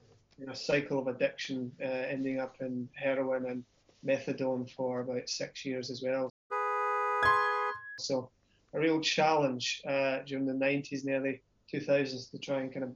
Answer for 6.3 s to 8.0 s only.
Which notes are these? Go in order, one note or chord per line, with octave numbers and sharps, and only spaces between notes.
G#4 B4
C6 G#6